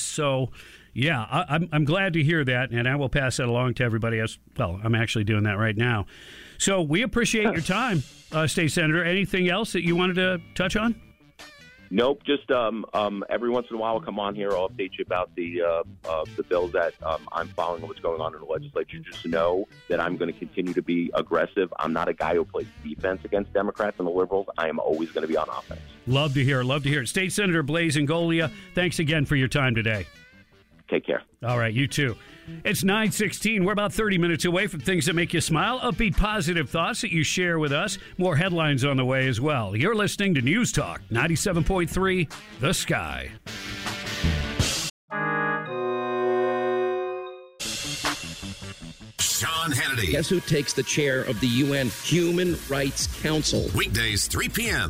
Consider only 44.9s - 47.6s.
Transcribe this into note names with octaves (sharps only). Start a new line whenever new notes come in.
D#3 G#3 D4 G#4
B2 F#4 C5 D#6